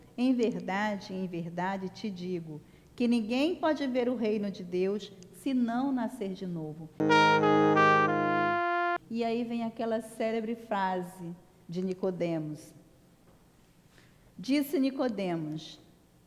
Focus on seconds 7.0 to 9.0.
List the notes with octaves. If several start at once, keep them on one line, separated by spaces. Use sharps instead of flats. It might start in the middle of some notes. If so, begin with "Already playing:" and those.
Already playing: G#2 D#3
A#4
G#4
G4
F4